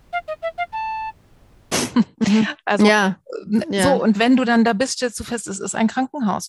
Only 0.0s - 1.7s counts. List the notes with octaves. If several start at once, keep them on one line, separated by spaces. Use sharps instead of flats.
F5
D#5
E5
F5
A5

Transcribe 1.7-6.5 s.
Mhm. also ja. So, und wenn du dann da bist, stellst du fest, es ist ein Krankenhaus.